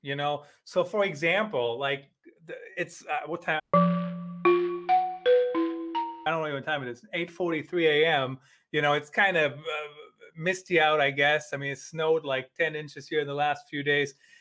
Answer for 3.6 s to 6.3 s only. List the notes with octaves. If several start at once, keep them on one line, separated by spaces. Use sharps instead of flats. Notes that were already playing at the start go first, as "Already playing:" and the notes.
F3
F4
F#5
B4
E4
A#5